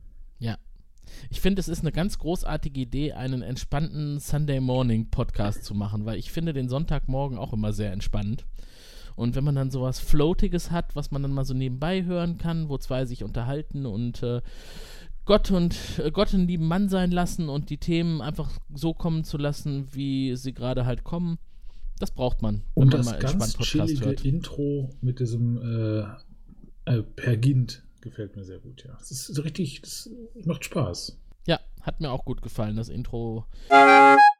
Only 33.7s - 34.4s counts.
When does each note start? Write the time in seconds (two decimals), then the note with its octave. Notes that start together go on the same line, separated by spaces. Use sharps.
33.72 C#4 G#4 F5
33.87 G5
34.17 G#5